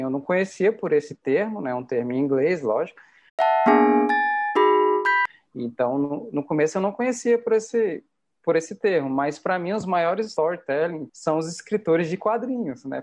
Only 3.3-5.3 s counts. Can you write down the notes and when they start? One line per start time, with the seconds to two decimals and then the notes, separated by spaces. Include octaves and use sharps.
3.39 E5 F#5 A5
3.66 A#3 B3 D4 G#4 G#5
4.09 G#5 A6
4.55 D#4 F#4 G#4 B5
5.05 B5 G6 B6